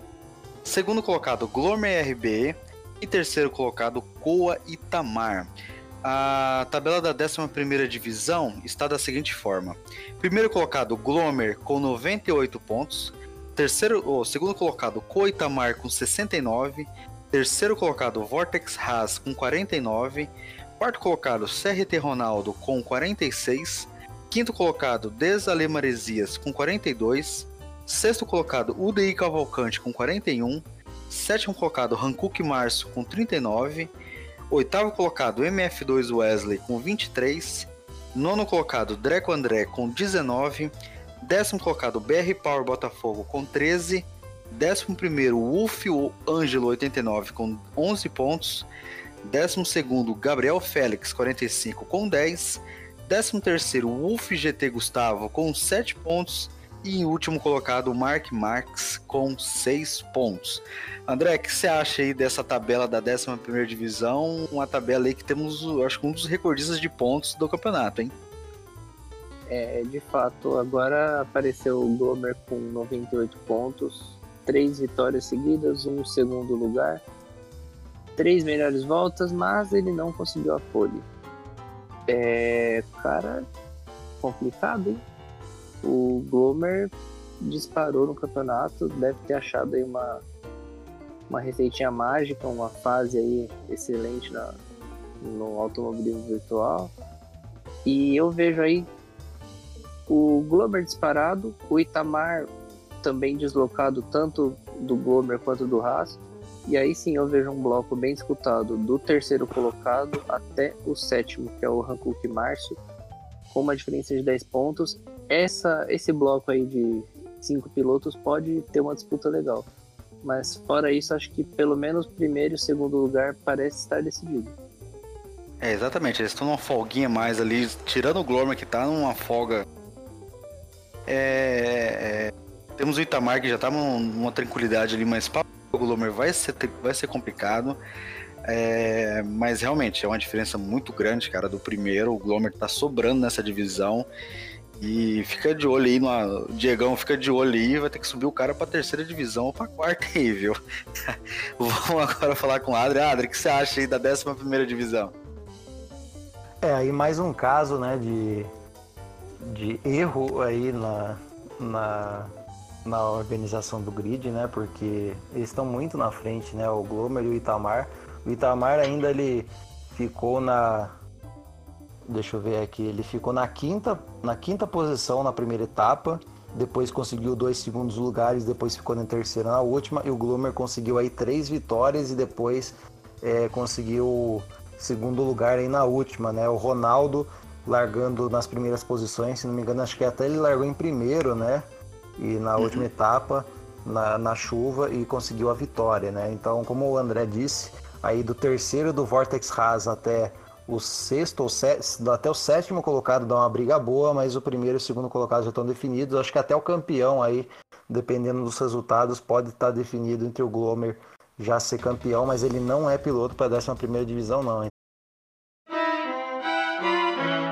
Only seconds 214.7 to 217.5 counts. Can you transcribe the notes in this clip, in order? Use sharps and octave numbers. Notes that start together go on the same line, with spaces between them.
D#4 E4
C4
E4 F#5 G5
F#3 F4 D5 B5
E3 C#4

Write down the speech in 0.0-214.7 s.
segundo colocado Glomer RB e terceiro colocado Coa Itamar. A tabela da 11 divisão está da seguinte forma: primeiro colocado Glomer com 98 pontos, terceiro, oh, segundo colocado Coitamar com 69, terceiro colocado Vortex Haas com 49, quarto colocado CRT Ronaldo com 46, quinto colocado Desalemarizias com 42, sexto colocado UDI Cavalcante com 41, sétimo colocado Hankook Março com 39 Oitavo colocado, MF2 Wesley com 23. Nono colocado, Dreco André com 19. Décimo colocado, BR Power Botafogo com 13. Décimo primeiro, Wolf Ângelo 89 com 11 pontos. Décimo segundo, Gabriel Félix 45 com 10. Décimo terceiro, Wolf GT Gustavo com 7 pontos. E em último colocado, Mark Marx com 6 pontos. André, o que você acha aí dessa tabela da 11 Divisão? Uma tabela aí que temos, acho que um dos recordistas de pontos do campeonato, hein? É, de fato, agora apareceu o Gomer com 98 pontos, três vitórias seguidas, um segundo lugar, três melhores voltas, mas ele não conseguiu a pole. É, cara, complicado, hein? O Glomer disparou no campeonato, deve ter achado aí uma, uma receitinha mágica, uma fase aí excelente na, no automobilismo virtual. E eu vejo aí o Glomer disparado, o Itamar também deslocado tanto do Glomer quanto do Haas. E aí sim eu vejo um bloco bem disputado do terceiro colocado até o sétimo, que é o Hankook Márcio, com uma diferença de 10 pontos essa, esse bloco aí de cinco pilotos pode ter uma disputa legal. Mas fora isso, acho que pelo menos primeiro e segundo lugar parece estar decidido. É, exatamente, eles estão numa folguinha mais ali, tirando o Glormer que tá numa folga. É, é, temos o Itamar que já tá numa tranquilidade ali, mas para o Glormer vai ser, vai ser complicado. É, mas realmente é uma diferença muito grande, cara, do primeiro. O Glomer tá sobrando nessa divisão. E fica de olho aí, no, Diegão fica de olho aí, vai ter que subir o cara pra terceira divisão ou pra quarta aí, viu? Vamos agora falar com o Adri. Adri, o que você acha aí da décima primeira divisão? É, aí mais um caso, né, de, de erro aí na, na, na organização do grid, né, porque eles estão muito na frente, né, o Glomer e o Itamar. O Itamar ainda ele ficou na, Deixa eu ver aqui. Ele ficou na quinta, na quinta posição na primeira etapa. Depois conseguiu dois segundos lugares. Depois ficou na terceira na última. E o Gloomer conseguiu aí três vitórias e depois é, conseguiu segundo lugar aí na última, né? O Ronaldo largando nas primeiras posições. Se não me engano, acho que até ele largou em primeiro, né? E na uhum. última etapa, na, na chuva, e conseguiu a vitória, né? Então, como o André disse, aí do terceiro do Vortex Haas até o sexto ou até o sétimo colocado dá uma briga boa, mas o primeiro e o segundo colocado já estão definidos. Acho que até o campeão aí, dependendo dos resultados, pode estar definido entre o Glomer já ser campeão, mas ele não é piloto para a 11 primeira divisão não, hein?